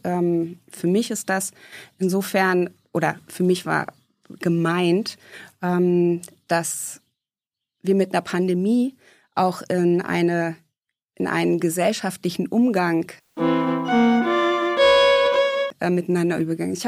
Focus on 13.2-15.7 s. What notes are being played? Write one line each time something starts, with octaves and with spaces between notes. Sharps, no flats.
E3 C4
A#3 F#5
F4 D5
B4 C#5
C#5